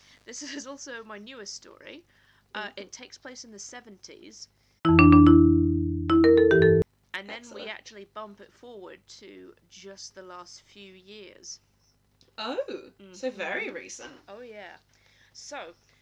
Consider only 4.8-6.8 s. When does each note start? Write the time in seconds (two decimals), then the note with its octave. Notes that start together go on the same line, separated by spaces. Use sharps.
4.85 E3 E4
4.89 F2
4.99 D4
5.13 D4
5.27 E4
6.10 E4
6.24 A#4
6.38 A4
6.51 G2 E3 G4
6.62 A4